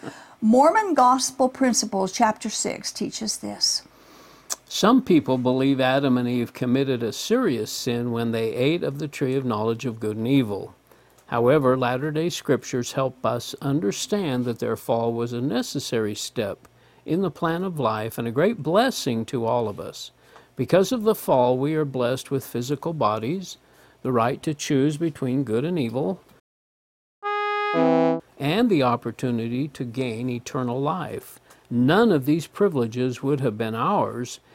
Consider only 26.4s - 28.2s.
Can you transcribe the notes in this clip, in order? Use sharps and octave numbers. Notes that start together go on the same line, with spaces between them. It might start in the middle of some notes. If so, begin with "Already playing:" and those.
G#4
E3 C4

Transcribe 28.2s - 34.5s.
and the opportunity to gain eternal life. None of these privileges would have been ours